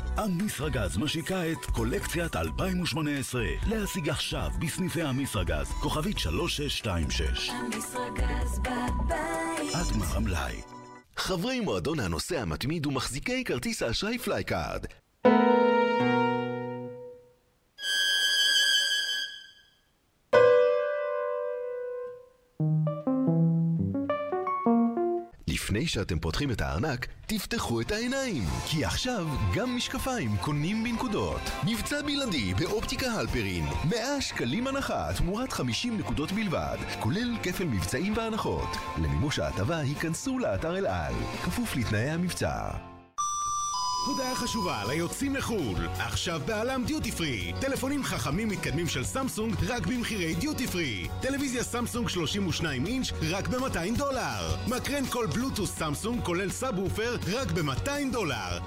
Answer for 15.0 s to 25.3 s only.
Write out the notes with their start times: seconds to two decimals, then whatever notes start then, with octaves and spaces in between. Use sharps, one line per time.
15.25 A3 B3 A#4 B4
16.00 B2
17.82 G6 G#6
20.33 B4 C5 D5
22.60 D#3
22.87 D5
23.07 C4
23.27 E3
23.79 G2
23.94 C#4
24.10 D5
24.32 F#4
24.47 C#6
24.66 A#3
24.97 F4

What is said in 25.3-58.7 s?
לפני שאתם פותחים את הארנק, תפתחו את העיניים, כי עכשיו גם משקפיים קונים בנקודות. מבצע בלעדי באופטיקה הלפרין, 100 שקלים הנחה תמורת 50 נקודות בלבד, כולל כפל מבצעים והנחות. למימוש ההטבה היכנסו לאתר אל על, כפוף לתנאי המבצע. הודעה חשובה ליוצאים לחו"ל, עכשיו בא.ל.מ דיוטי פרי. טלפונים חכמים מתקדמים של סמסונג רק במחירי דיוטי פרי. טלוויזיה סמסונג 32 אינץ' רק ב-200 דולר. מקרן קול בלוטוס סמסונג כולל סאב וופר רק ב-200 דולר.